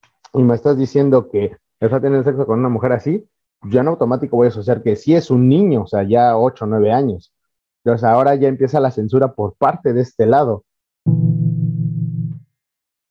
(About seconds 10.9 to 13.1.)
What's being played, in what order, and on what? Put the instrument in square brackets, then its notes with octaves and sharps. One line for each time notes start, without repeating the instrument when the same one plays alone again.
[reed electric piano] A#2 D3 E3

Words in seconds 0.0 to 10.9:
y me estás diciendo que está teniendo sexo con una mujer así, yo en automático voy a asociar que sí es un niño, o sea, ya 8 o 9 años. Entonces ahora ya empieza la censura por parte de este lado.